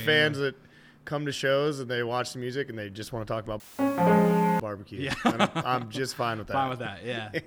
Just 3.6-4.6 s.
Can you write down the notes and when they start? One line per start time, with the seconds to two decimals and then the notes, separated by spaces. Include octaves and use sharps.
3.79 C#4
3.98 F3
4.07 G#3